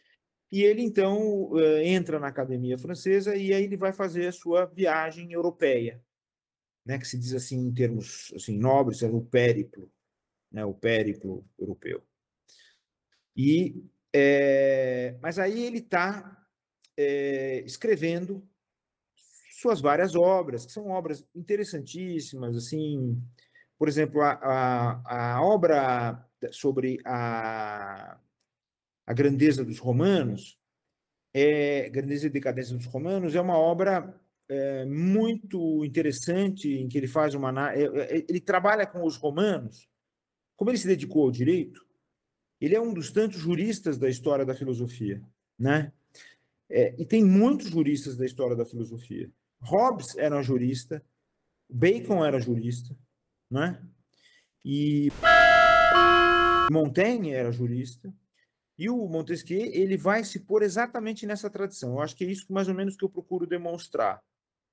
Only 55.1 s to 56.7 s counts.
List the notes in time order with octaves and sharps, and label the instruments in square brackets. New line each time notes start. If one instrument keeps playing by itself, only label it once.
[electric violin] E5 F5 [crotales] E6 F6 G#6
[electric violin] F4 [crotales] C#6 E6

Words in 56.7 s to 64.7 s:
Montaigne era jurista. E o Montesquieu, ele vai se pôr exatamente nessa tradição. Eu acho que é isso mais ou menos que eu procuro demonstrar